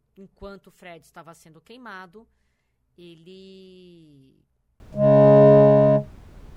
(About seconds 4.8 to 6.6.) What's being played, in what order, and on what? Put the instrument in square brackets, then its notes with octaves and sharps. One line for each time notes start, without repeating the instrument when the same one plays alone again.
[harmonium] C#3 G#3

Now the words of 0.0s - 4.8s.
Enquanto o Fred estava sendo queimado, ele